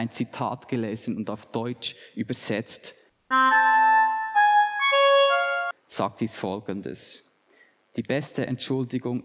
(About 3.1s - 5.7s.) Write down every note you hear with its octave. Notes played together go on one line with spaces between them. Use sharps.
C4
A5
G#5
C#6
C#5
F5